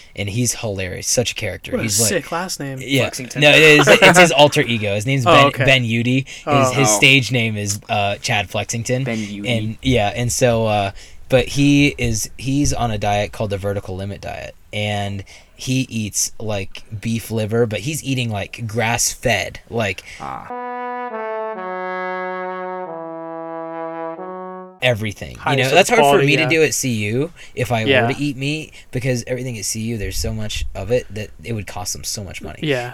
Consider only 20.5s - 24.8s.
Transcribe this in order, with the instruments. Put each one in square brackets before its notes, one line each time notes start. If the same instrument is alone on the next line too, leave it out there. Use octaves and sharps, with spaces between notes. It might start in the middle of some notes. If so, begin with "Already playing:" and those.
Already playing: [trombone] B3
A3
F#3
E3
F#3